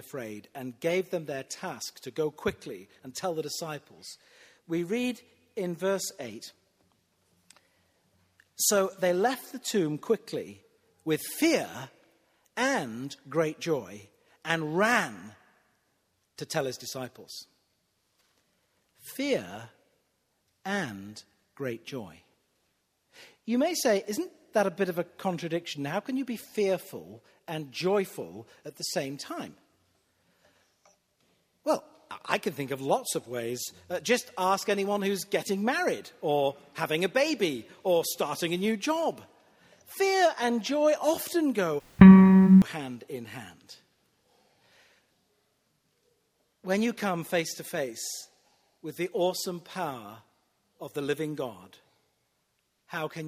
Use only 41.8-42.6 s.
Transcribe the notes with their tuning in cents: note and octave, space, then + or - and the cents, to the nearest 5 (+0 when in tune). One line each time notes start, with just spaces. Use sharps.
F#3 +45